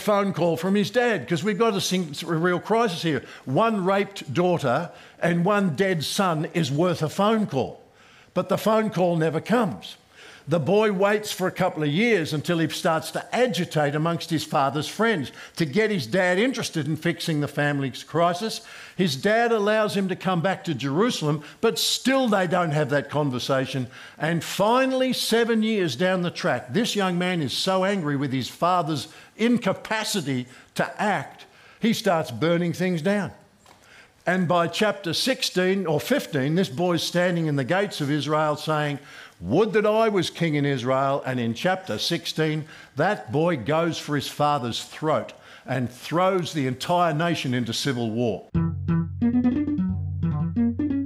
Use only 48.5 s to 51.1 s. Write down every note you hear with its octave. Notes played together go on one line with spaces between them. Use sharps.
F#2 C#3 E3
E3
A#3
B3
B3
C#4
D4
D4
F#3
F#2 D3
E3
D3
E3
A#3
D4
C#4